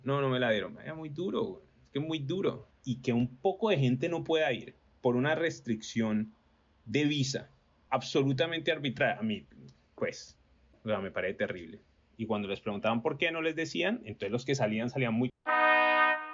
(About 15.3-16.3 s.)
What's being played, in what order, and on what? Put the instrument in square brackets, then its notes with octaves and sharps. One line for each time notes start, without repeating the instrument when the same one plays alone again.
[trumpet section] B3 D#4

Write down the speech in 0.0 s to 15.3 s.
No, no me la dieron. Era muy duro, es que muy duro. Y que un poco de gente no pueda ir por una restricción de visa absolutamente arbitraria. A mí, pues, o me parece terrible. Y cuando les preguntaban por qué no les decían, entonces los que salían salían muy